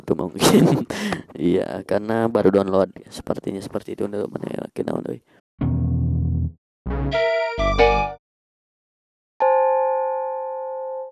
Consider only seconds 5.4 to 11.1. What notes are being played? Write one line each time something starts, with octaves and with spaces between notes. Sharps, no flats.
E2 B2 D#3 C#4
B1 C#3
A#4 E5 D7
G1 E5 D6
A#4 D5 F#5 G#5
C5 G#5 A5